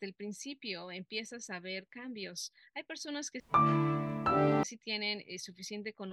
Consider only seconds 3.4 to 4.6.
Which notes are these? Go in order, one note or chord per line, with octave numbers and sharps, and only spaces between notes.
D3 A3 E4 D6
D3 A3 D4 G4 E6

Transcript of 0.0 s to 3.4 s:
el principio empiezas a ver cambios. Hay personas que